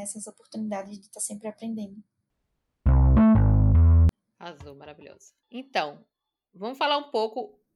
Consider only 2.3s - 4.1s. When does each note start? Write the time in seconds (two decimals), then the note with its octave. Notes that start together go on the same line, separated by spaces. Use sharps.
2.86 C2
3.17 A3
3.35 G#1
3.75 E2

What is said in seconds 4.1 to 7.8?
Azul, maravilhoso. Então, vamos falar um pouco